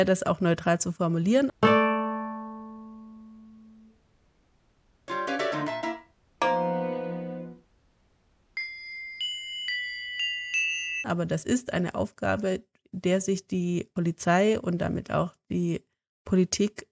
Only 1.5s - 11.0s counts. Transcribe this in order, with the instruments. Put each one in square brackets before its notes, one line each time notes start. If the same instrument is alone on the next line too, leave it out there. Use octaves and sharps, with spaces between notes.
[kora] A3 A4 D5
[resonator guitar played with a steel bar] G3 F4 C#5
C#4 G4 B4 C#5 F5
F#4 G4 A4 C#5 D5 E5
D3 F3 A3 A#3 D#4
A#2 E5 A5
A#3 E4 E5
[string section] F3 B3 [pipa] A#3 [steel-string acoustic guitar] D#4 C5
[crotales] C7
F#7
B6
F7
E7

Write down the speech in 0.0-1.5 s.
das auch neutral zu formulieren,